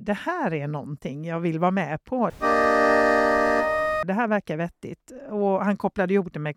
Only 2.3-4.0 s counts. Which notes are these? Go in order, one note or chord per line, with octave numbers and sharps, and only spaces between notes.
A#3 D4 G4 D#5